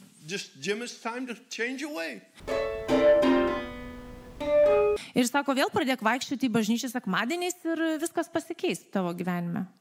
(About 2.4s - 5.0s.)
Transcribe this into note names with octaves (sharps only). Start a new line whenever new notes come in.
A4 C#5 D5 E5
C4 E4 A4 A#4 C5 D5
G3 A3 C4 D#4 F4
B3
D4
G#4